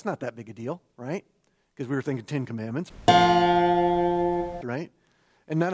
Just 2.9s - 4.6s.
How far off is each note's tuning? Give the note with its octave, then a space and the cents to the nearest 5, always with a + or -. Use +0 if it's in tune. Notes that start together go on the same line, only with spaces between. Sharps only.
F3 +0 F5 +35